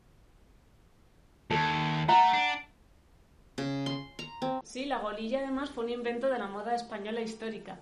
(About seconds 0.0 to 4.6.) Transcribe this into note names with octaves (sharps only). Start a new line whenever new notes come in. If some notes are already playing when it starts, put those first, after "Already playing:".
D#2 A4
A3 F#5 A#5
D4
C#3
C6
A#5
C4